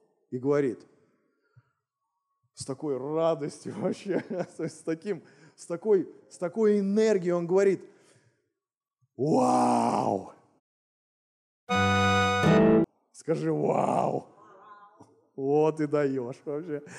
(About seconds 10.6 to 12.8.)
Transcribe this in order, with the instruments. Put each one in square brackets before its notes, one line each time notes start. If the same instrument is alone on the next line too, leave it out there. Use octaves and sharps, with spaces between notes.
[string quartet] G2 [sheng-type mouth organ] B4 F#5 D#6
[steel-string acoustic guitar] E3 G3 [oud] A3 D#4